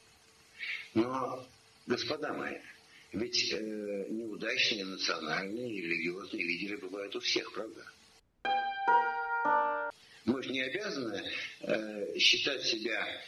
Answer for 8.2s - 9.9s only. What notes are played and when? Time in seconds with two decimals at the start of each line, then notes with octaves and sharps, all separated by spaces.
8.45 G5
8.87 A#4
9.45 D4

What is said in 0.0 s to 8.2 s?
Но, господа мои, ведь э, неудачные национальные и религиозные лидеры бывают у всех, правда?